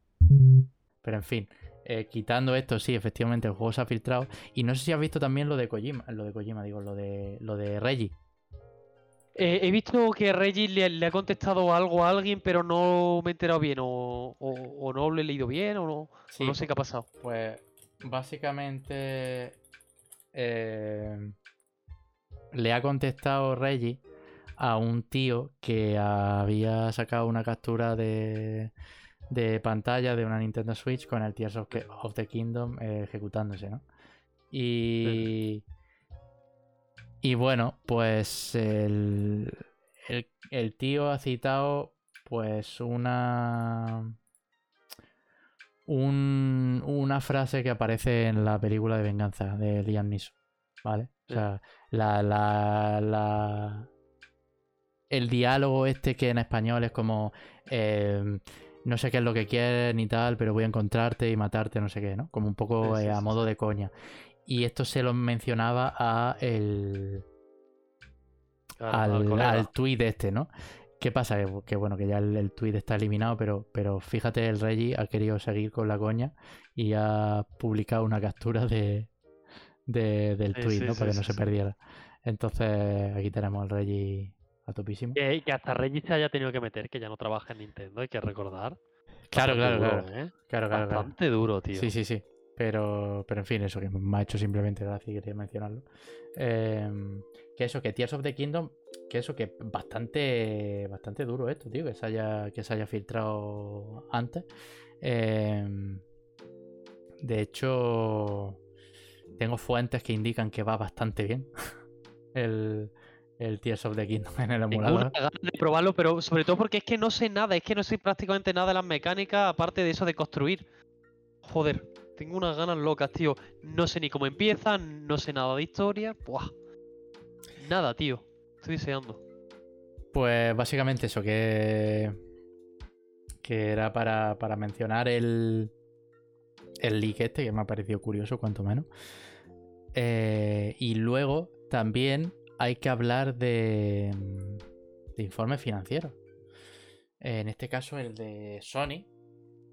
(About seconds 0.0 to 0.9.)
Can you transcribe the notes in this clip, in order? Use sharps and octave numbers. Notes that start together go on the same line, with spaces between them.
E2
C#3
C3